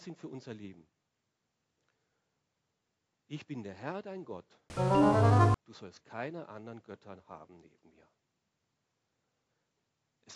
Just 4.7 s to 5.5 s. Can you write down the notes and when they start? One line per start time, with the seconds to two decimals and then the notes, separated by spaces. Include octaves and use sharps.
4.77 C3 F#3
4.89 G3
4.95 D4
5.00 G#3
5.13 G#2 A3
5.22 A#3
5.30 B3
5.39 F4